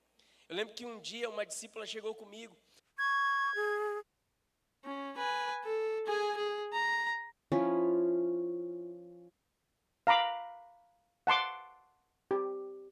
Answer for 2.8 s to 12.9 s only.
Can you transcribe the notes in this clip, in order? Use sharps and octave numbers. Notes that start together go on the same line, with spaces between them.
C#6 G#6
G#4
C#4
B4 G#5
A4
G#4 G#5
G#4
A#5
F3 C#4 E4 F4
F5 A#5 B5 D6
F#5 A5 C6 D6
G4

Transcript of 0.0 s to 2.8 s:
Eu lembro que um dia uma discípula chegou comigo,